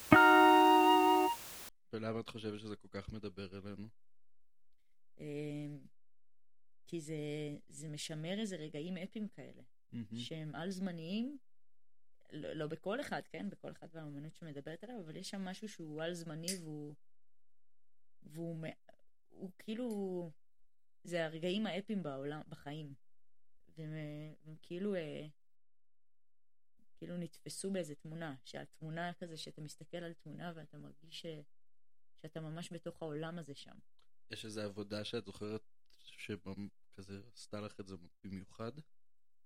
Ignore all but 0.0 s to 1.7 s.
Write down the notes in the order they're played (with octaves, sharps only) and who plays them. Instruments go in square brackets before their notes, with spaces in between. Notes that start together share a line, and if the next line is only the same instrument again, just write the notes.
[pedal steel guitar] D#4 F#4 F6 [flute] A#5